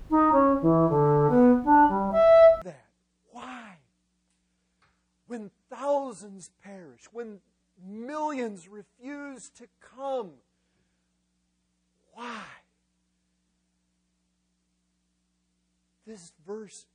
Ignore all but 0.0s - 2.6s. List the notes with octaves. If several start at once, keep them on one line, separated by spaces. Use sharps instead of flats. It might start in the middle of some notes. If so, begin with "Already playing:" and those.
D#4
C#4
E3
D3
B3
D4
G3
E5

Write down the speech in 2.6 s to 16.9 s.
that? Why? When thousands perish, when millions refuse to come why? This verse